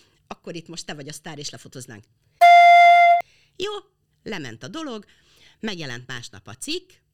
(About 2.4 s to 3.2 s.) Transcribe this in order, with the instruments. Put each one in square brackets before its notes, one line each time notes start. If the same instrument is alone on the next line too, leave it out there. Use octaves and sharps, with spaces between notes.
[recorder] F5